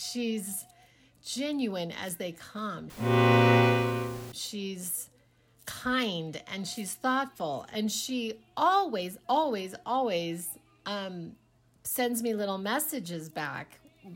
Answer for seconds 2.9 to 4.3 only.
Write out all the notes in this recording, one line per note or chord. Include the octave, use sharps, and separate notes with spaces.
A#2 C4 F#4 G4 B4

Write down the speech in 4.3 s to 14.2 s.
She's kind and she's thoughtful and she always always always um, sends me little messages back